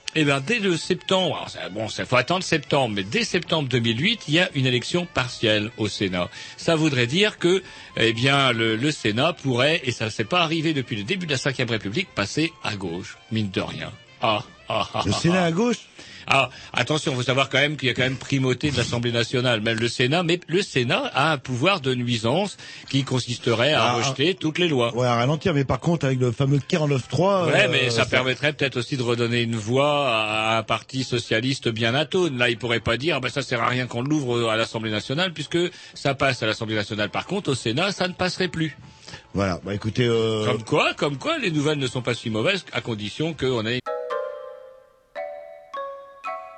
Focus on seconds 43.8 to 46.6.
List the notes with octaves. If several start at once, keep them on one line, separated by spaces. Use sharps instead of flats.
B4 C#5 D#5 G#5 E6
A#4 C5 D5 C6 D6
D5 E5 F#5
C#5 C#6
E5 F#5 C#6 E6 D#7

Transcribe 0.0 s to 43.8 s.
eh bien, dès le septembre, alors, ça- bon, ça faut attendre septembre, mais dès septembre 2008, il y a une élection partielle au Sénat. Ça voudrait dire que, eh bien, le, le Sénat pourrait, et ça ne s'est pas arrivé depuis le début de la Cinquième République, passer à gauche, mine de rien. Ah, ah, ah, Le ah, Sénat ah. à gauche? Ah, attention, il faut savoir quand même qu'il y a quand même primauté de l'Assemblée nationale, même le Sénat, mais le Sénat a un pouvoir de nuisance qui consisterait à Ah, rejeter toutes les lois. Ouais, à ralentir, mais par contre, avec le fameux 49.3... Ouais, euh, mais ça, permettrait peut-être aussi de redonner une voix à un parti socialiste bien atone. Là, il pourrait pas dire, ah ben ça sert à rien qu'on l'ouvre à l'Assemblée nationale, puisque ça passe à l'Assemblée nationale. Par contre, au Sénat, ça ne passerait plus. Voilà, bah écoutez... Euh... Comme quoi, comme quoi, les nouvelles ne sont pas si mauvaises, à condition qu'on ait